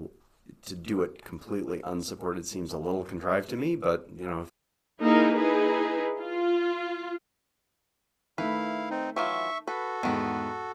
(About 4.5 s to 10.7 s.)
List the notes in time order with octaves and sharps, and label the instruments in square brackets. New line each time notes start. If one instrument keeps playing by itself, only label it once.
[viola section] A#3 D#4 E4 G#4 A#4
D#4 E4 G#4 B4
F4
[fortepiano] D#3 A3 [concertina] E4 F5 [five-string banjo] B4
[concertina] C4 D#4
[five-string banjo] E3 F#3 F4 [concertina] E5 C#6
[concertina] F#4 A4 [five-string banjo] B4
[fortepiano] E2 G#2 [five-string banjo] D#3 B3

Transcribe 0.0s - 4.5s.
to do it completely unsupported seems a little contrived to me, but you know, if